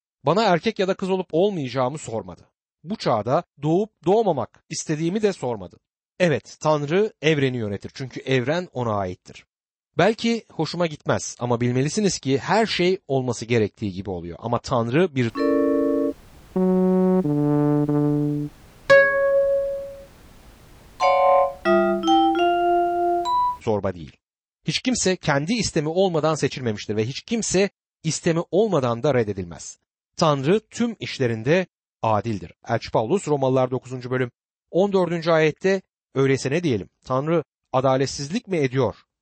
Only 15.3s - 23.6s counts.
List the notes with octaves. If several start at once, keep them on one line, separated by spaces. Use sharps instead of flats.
C#4 E4 A4 A#4 D5
F#3
D3
D3
C#5
C#5 D5 F5 F#5 A5 C6
G3 F4 E5 D#6
E4 G5
F4 F5
B5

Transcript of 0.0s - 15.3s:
Bana erkek ya da kız olup olmayacağımı sormadı. Bu çağda doğup doğmamak istediğimi de sormadı. Evet, Tanrı evreni yönetir çünkü evren ona aittir. Belki hoşuma gitmez ama bilmelisiniz ki her şey olması gerektiği gibi oluyor ama Tanrı bir